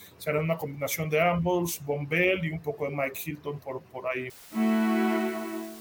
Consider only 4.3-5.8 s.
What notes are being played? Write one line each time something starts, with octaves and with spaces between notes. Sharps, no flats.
A3 E4 F#4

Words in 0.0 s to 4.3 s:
será una combinación de ambos, Bombell y un poco de Mike Hilton por, por ahí,